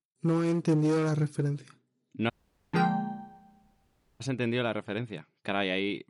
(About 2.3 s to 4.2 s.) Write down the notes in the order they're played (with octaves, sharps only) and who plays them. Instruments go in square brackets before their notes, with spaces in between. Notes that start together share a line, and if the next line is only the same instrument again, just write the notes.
[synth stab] D3 F3 G#3 A#3 G5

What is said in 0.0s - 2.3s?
No he entendido la referencia. ¿No